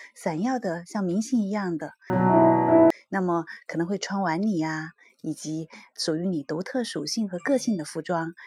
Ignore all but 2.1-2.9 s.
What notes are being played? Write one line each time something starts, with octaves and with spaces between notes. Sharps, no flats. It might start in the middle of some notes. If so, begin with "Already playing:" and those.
Already playing: B2 F#3
E4
E4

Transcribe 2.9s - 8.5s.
那么可能会穿晚礼啊，以及属于你独特属性和个性的服装。